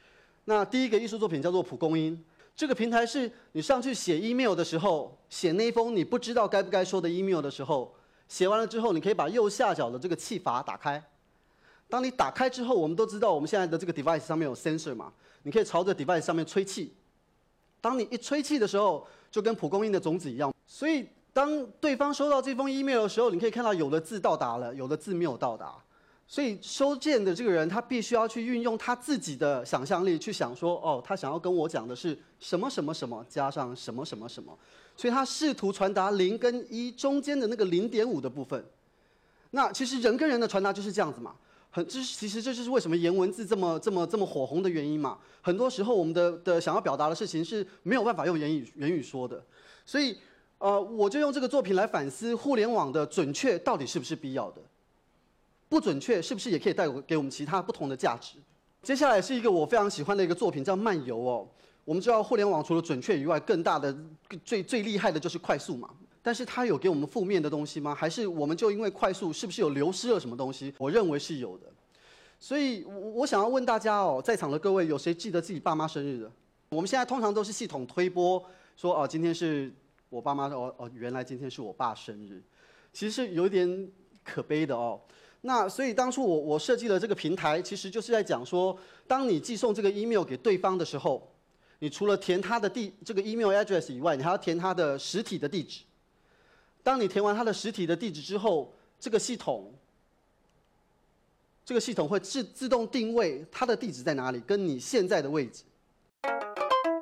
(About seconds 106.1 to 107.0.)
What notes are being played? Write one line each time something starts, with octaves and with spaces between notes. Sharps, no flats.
A#3 C#4
G#3
F#3 G#4 D5
C5 C6
E4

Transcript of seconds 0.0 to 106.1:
那第一个艺术作品叫做蒲公英，这个平台是你上去写 email 的时候，写那封你不知道该不该说的 email 的时候，写完了之后，你可以把右下角的这个气阀打开。当你打开之后，我们都知道我们现在的这个 device 上面有 sensor 嘛，你可以朝着 device 上面吹气。当你一吹气的时候，就跟蒲公英的种子一样。所以当对方收到这封 email 的时候，你可以看到有的字到达了，有的字没有到达。所以收件的这个人他必须要去运用他自己的想象力去想说，哦，他想要跟我讲的是什么什么什么加上什么什么什么。所以他试图传达零跟一中间的那个零点五的部分。那其实人跟人的传达就是这样子嘛。很，这是其实这就是为什么言文字这么这么这么火红的原因嘛。很多时候我们的的想要表达的事情是没有办法用言语言语说的，所以呃，我就用这个作品来反思互联网的准确到底是不是必要的，不准确是不是也可以带给我们其他不同的价值。接下来是一个我非常喜欢的一个作品，叫漫游哦。我们知道互联网除了准确以外，更大的最最厉害的就是快速嘛。但是它有给我们负面的东西吗？还是我们就因为快速，是不是有流失了什么东西？我认为是有的。所以，我我想要问大家哦，在场的各位，有谁记得自己爸妈生日的？我们现在通常都是系统推播，说哦，今天是我爸妈哦哦，原来今天是我爸生日，其实是有点可悲的哦。那所以当初我我设计了这个平台，其实就是在讲说，当你寄送这个 email 给对方的时候，你除了填他的地这个 email address 以外，你还要填他的实体的地址。当你填完他的实体的地址之后，这个系统，这个系统会自自动定位他的地址在哪里，跟你现在的位置。